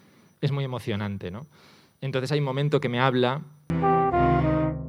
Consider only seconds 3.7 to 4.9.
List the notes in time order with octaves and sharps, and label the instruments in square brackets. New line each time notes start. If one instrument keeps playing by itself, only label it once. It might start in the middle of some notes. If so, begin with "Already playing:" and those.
Already playing: [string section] E2 C3 E3
[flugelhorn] G4
[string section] C#2 C3 D#3 [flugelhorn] F4
[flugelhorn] D#4